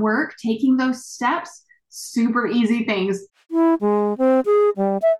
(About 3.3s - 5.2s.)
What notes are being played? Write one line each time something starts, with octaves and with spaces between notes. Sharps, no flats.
E4
G#3
C4
G#4
G3
E5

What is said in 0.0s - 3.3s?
work, taking those steps, super easy things,